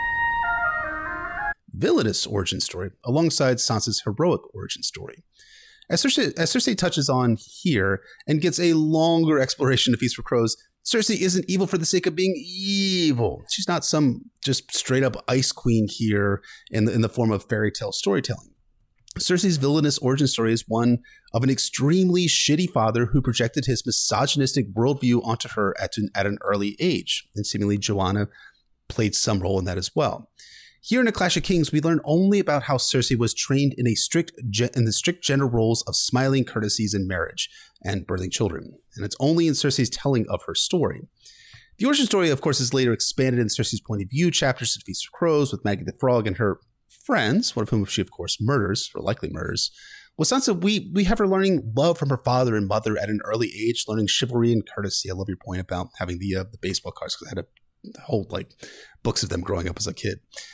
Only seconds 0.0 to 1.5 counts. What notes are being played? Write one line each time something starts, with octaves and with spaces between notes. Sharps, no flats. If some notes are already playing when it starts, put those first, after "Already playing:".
Already playing: A#5
F5
F5
D#5
D#4
F4
F5
G#5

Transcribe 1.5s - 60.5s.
villainous origin story alongside Sansa's heroic origin story. As Cersei, as Cersei touches on here and gets a longer exploration of Feast for Crows, Cersei isn't evil for the sake of being evil. She's not some just straight up ice queen here in the, in the form of fairy tale storytelling. Cersei's villainous origin story is one of an extremely shitty father who projected his misogynistic worldview onto her at an, at an early age, and seemingly Joanna played some role in that as well. Here in A Clash of Kings, we learn only about how Cersei was trained in a strict in the strict gender roles of smiling courtesies in marriage and birthing children, and it's only in Cersei's telling of her story. The origin story, of course, is later expanded in Cersei's point of view chapters of Feast of Crows with Maggie the Frog and her friends, one of whom she, of course, murders or likely murders. With Sansa, we we have her learning love from her father and mother at an early age, learning chivalry and courtesy. I love your point about having the uh, the baseball cards because I had a whole like books of them growing up as a kid.